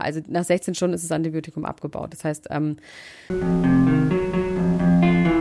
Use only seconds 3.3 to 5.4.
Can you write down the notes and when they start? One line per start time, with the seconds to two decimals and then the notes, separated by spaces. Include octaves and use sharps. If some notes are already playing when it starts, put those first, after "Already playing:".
Already playing: F#3
3.42 F2
3.64 C3
3.87 D#3
4.11 F#3
4.33 F#3
4.56 F2
4.79 F2
5.03 F4
5.25 E3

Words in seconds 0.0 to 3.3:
Also nach 16 Stunden ist das Antibiotikum abgebaut. Das heißt, ähm,